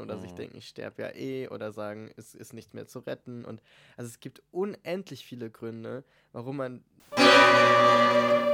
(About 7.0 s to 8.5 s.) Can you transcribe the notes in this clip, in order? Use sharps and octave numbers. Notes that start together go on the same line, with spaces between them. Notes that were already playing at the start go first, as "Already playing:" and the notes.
A#2 B3 C#4 D5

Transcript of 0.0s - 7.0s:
oder mhm. sich denken, ich sterbe ja eh oder sagen, es ist nicht mehr zu retten. Und also es gibt unendlich viele Gründe, warum man